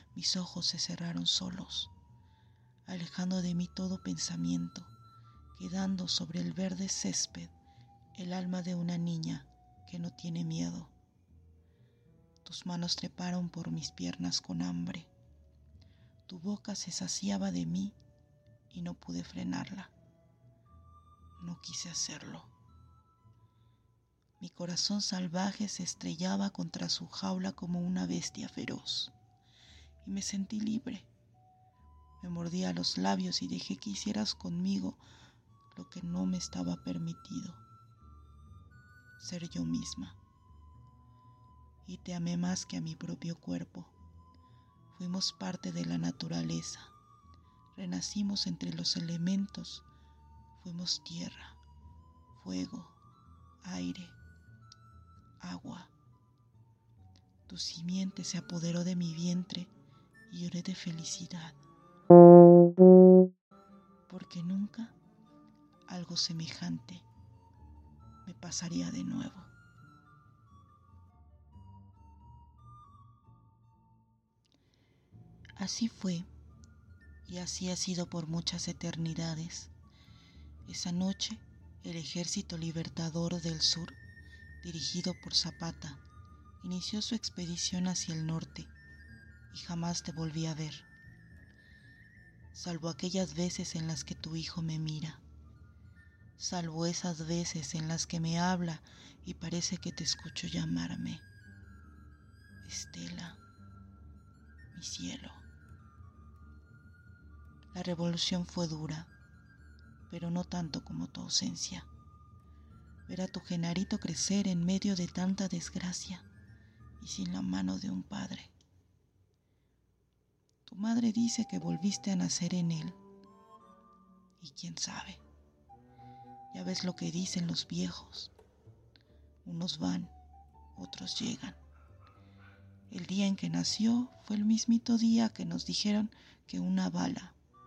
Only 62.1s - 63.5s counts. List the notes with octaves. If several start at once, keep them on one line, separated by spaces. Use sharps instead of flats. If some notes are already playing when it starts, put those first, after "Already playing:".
Already playing: F3
F#3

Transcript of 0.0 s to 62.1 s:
mis ojos se cerraron solos, alejando de mí todo pensamiento, quedando sobre el verde césped el alma de una niña que no tiene miedo. Tus manos treparon por mis piernas con hambre. Tu boca se saciaba de mí y no pude frenarla. No quise hacerlo. Mi corazón salvaje se estrellaba contra su jaula como una bestia feroz y me sentí libre. Me mordía los labios y dejé que hicieras conmigo lo que no me estaba permitido, ser yo misma. Y te amé más que a mi propio cuerpo. Fuimos parte de la naturaleza. Renacimos entre los elementos. Fuimos tierra, fuego, aire agua. Tu simiente se apoderó de mi vientre y lloré de felicidad,